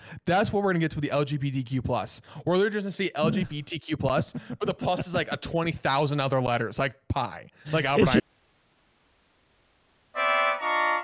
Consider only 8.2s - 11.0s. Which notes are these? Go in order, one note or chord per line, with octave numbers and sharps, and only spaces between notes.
B3 C4 C5 D5 E5
D4 F4 D#5 A#5 C#6